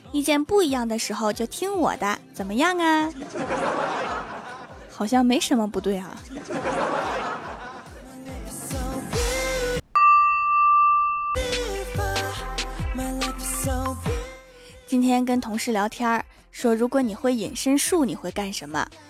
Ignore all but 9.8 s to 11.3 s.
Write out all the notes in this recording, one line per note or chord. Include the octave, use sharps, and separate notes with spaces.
D6